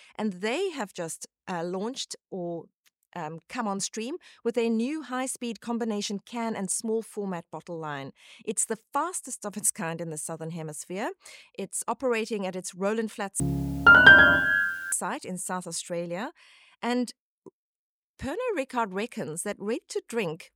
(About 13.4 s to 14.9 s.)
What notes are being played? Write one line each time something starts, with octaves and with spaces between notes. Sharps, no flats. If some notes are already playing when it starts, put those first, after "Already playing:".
Already playing: C#2 C#3 F3
F6
F#6
G6
G#6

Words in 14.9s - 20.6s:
site in South Australia. And Pernod Ricard reckons that ready to drink